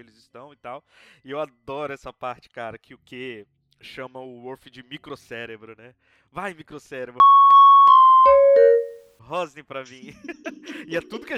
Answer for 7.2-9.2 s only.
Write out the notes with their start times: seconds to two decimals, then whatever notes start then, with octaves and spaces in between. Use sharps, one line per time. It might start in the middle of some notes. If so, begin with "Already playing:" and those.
Already playing: C#6
7.51 C#6
7.87 C6
8.26 C#5
8.56 A#4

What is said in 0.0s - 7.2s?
eles estão e tal. E eu adoro essa parte, cara, que o que chama o Worf de microcérebro, né? Vai, microcérebro,